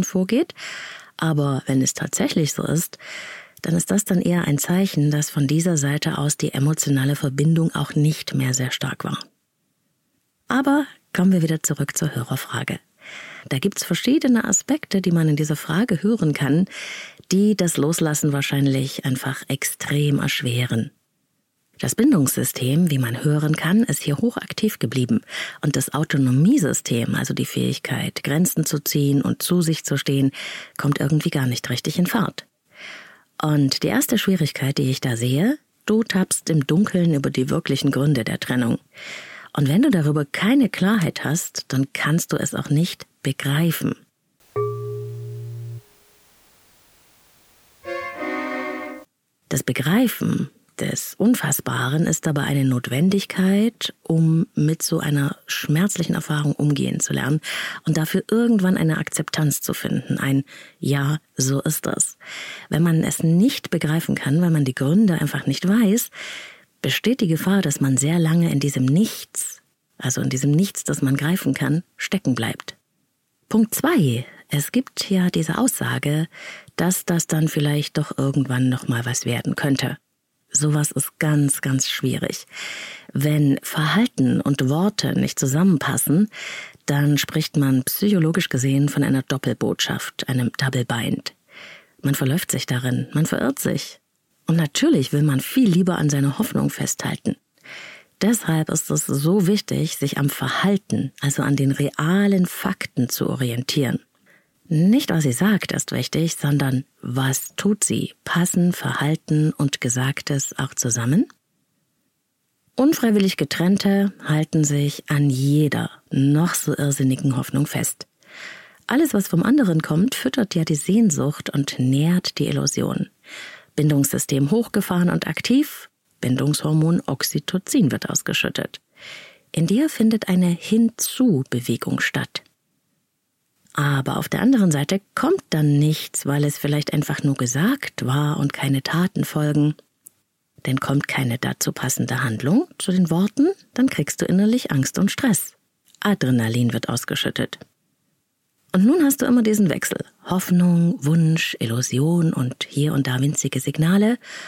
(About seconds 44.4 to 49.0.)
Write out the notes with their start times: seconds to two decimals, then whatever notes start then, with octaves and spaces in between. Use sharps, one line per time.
44.56 A#2 G#4
47.85 F4 C5 C#5
48.16 C4 D4 D#4 F#4 C5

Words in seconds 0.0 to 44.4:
vorgeht, aber wenn es tatsächlich so ist, dann ist das dann eher ein Zeichen, dass von dieser Seite aus die emotionale Verbindung auch nicht mehr sehr stark war. Aber kommen wir wieder zurück zur Hörerfrage. Da gibt's verschiedene Aspekte, die man in dieser Frage hören kann, die das Loslassen wahrscheinlich einfach extrem erschweren. Das Bindungssystem, wie man hören kann, ist hier hochaktiv geblieben und das Autonomiesystem, also die Fähigkeit, Grenzen zu ziehen und zu sich zu stehen, kommt irgendwie gar nicht richtig in Fahrt. Und die erste Schwierigkeit, die ich da sehe, du tappst im Dunkeln über die wirklichen Gründe der Trennung. Und wenn du darüber keine Klarheit hast, dann kannst du es auch nicht begreifen.